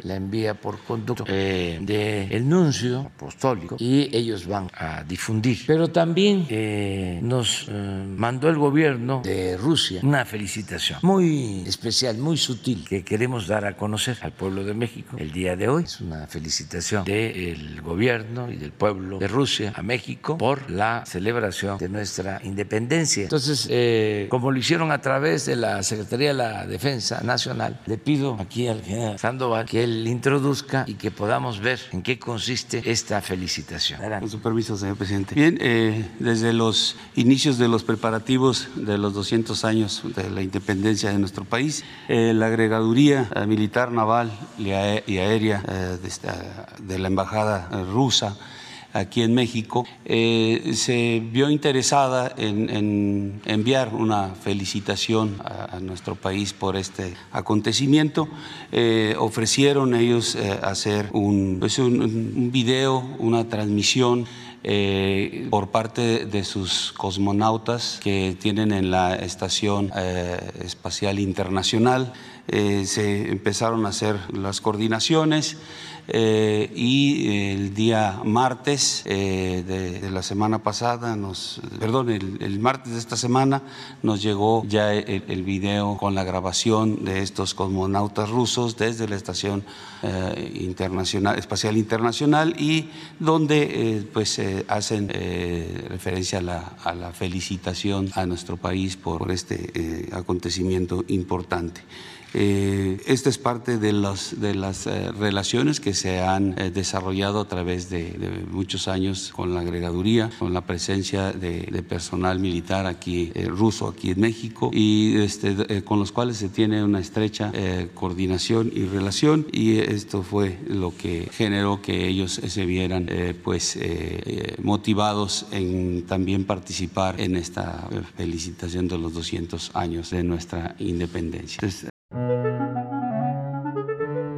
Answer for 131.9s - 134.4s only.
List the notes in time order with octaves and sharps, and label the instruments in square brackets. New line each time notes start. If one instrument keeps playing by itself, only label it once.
[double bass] B2
[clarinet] B4
A4
C#4
B3
C#4
B3
[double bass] C#3 [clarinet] A3
[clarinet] B3
C#4
D4
G#4
A4
[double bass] D3 [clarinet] A4
[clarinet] B4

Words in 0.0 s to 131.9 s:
la envía por conducto eh, del nuncio apostólico y ellos van a difundir. Pero también eh, nos eh, mandó el gobierno de Rusia una felicitación muy especial, muy sutil que queremos dar a conocer al pueblo de México el día de hoy. Es una felicitación del gobierno y del pueblo de Rusia a México por la celebración de nuestra independencia. Entonces, eh, como lo hicieron a través de la Secretaría de la Defensa Nacional, le pido aquí al general Sandoval que él introduzca y que podamos ver en qué consiste esta felicitación. Con su permiso, señor presidente. Bien, eh, desde los inicios de los preparativos de los 200 años de la independencia de nuestro país, eh, la agregaduría militar naval y aérea eh, de la Embajada rusa aquí en México, eh, se vio interesada en, enviar una felicitación a, nuestro país por este acontecimiento. Eh, ofrecieron ellos hacer pues un, un, video, una transmisión por parte de sus cosmonautas que tienen en la Estación Espacial Internacional eh, se empezaron a hacer las coordinaciones eh, y el día martes eh, de, la semana pasada, nos, perdón, el, martes de esta semana nos llegó ya el, video con la grabación de estos cosmonautas rusos desde la Estación internacional, Espacial Internacional y donde pues hacen referencia a la, a la, felicitación a nuestro país por este acontecimiento importante. Eh, esta es parte de, de las eh, relaciones que se han eh, desarrollado a través de, muchos años con la agregaduría, con la presencia de, personal militar aquí ruso aquí en México y este, con los cuales se tiene una estrecha coordinación y relación y esto fue lo que generó que ellos se vieran pues motivados en también participar en esta felicitación de los 200 años de nuestra independencia